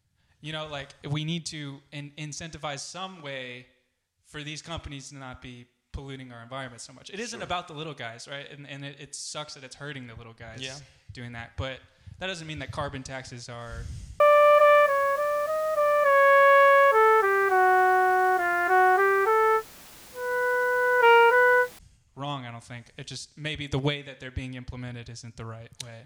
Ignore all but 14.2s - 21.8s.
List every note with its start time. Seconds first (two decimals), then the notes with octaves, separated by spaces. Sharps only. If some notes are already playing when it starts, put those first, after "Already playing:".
Already playing: D5
14.60 D5
14.88 C#5
15.18 D5
15.47 D#5
15.76 D5
16.05 C#5
16.92 A4
17.22 G4
17.51 F#4
18.38 F4
18.68 F#4
18.97 G4
19.26 A4
20.14 B4
21.02 A#4
21.31 B4